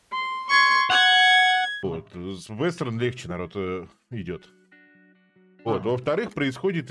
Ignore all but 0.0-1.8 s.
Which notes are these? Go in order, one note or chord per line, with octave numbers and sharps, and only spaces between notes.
C6
C6 C#6 G#6
F#5 G#6